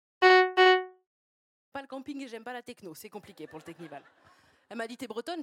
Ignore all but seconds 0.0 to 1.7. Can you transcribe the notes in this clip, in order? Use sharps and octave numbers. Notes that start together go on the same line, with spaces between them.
F#4
F#4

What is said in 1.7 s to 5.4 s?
pas le camping et j'aime pas la techno. C'est compliqué pour le technival. Elle m'a dit, t'es bretonne?